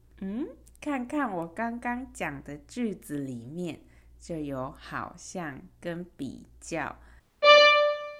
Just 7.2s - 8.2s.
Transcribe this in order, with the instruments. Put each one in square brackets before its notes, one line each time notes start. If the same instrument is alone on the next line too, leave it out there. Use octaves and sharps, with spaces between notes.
[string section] D5